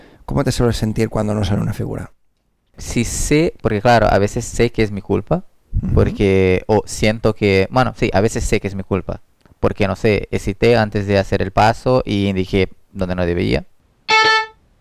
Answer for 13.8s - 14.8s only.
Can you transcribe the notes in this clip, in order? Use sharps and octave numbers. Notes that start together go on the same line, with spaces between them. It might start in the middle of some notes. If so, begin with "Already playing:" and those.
A4 A5
A4 A5